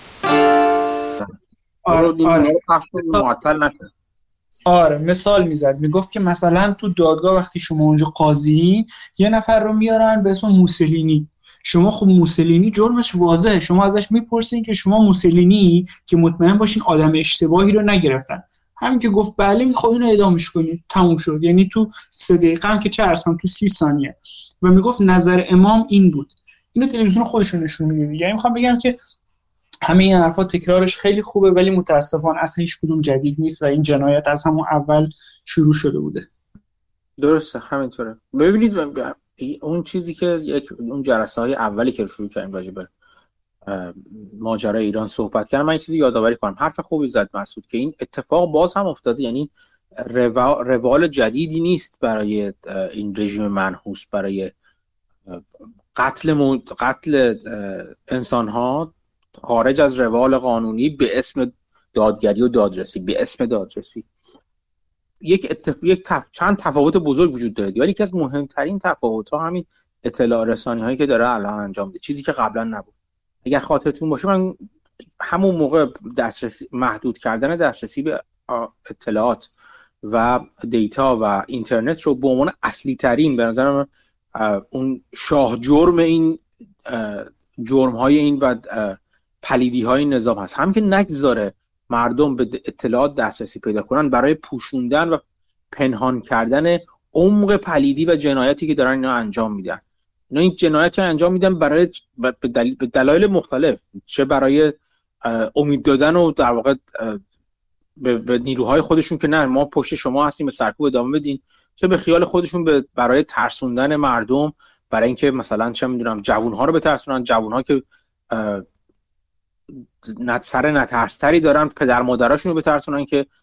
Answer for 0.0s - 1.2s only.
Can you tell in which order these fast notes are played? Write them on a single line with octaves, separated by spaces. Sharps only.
G4 F4 D4 A4 F5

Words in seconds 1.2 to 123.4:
آره, آره. معطل نشن. آره مثال می‌زد. می‌گفت که مثلا تو دادگاه وقتی شما اونجا قاضی یه نفر رو میارن به اسم موسلینی. شما خب موسلینی جرمش واضحه. شما ازش می‌پرسین که شما موسلینی که مطمئن باشین آدم اشتباهی رو نگرفتن. همین که گفت بله می‌خواد اینو اعدامش کنید تموم شد. یعنی تو سه دقیقه هم که چه تو سی ثانیه. و می‌گفت نظر امام این بود. اینو تلویزیون خودشون نشون میده یعنی می‌خوام بگم که همه این حرفا تکرارش خیلی خوبه ولی متاسفانه اصلا هیچ کدوم جدید نیست و این جنایت از همون اول شروع شده بوده. درسته همینطوره. ببینید اون چیزی که یک اون جلسه های اولی که شروع کردیم راجع به ماجرای ایران صحبت کردم من چیزی یادآوری کنم. حرف خوبی زد مسعود که این اتفاق باز هم افتاده یعنی روال جدیدی نیست برای این رژیم منحوس برای قتل قتل انسان ها خارج از روال قانونی به اسم دادگری و دادرسی به اسم دادرسی. یک, اتف... یک چند تفاوت بزرگ وجود داره ولی یکی از مهمترین تفاوت ها همین اطلاع رسانی هایی که داره الان انجام میده چیزی که قبلا نبود. اگر خاطرتون باشه من همون موقع دسترسی محدود کردن دسترسی به اطلاعات و data و اینترنت رو به عنوان اصلی ترین به نظر من اون شاه جرم این جرم های این و پلیدی های نظام هست. هم که نگذاره مردم به اطلاعات دسترسی پیدا کنن برای پوشوندن و پنهان کردن عمق پلیدی و جنایتی که دارن اینا انجام میدن. اینا این جنایت انجام میدن برای به دلایل مختلف. چه برای امید دادن و در واقع به, نیروهای خودشون که نه ما پشت شما هستیم به سرکوب ادامه بدین. چه به خیال خودشون به برای ترسوندن مردم برای اینکه مثلا چه می‌دونم جوانها رو بترسونن. جوانها که سر نترستری دارن پدر مادراشون رو بترسونن که